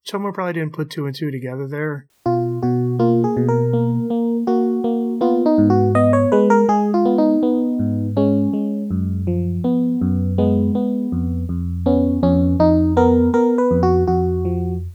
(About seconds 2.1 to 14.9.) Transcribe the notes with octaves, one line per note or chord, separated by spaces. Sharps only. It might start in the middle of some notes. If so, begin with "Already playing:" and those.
B2 F4
B2 F#4
A#3 F4
G#4
B2
A#4
A#3
A#3
A#3 F#4
A#3
B3 F4
D#4
G#2
F#4
B3 D#5
C#5
G#3 B4
A#4
G#3 G#4
F4
B3
D#4
B3
G#2
G#3 C#4
G#3
F#2
F3
B3
F#2
G#3 B3
B3
F2
F2
B3 C#4
F2 C#4
F2 D#4
B3 A#4
B3 A#4
B4
F2
F#4
F2 F#4
F3